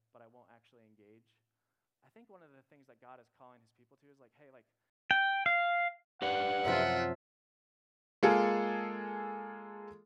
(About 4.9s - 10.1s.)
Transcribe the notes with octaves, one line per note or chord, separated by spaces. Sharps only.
G5
F5
G4 B4 D5 F#5
F#2 C3 F3 F4 E5
G#3 A#3 F4 G#4 A4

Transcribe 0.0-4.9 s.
but I won't actually engage. I think one of the things that God is calling his people to is like, hey, like,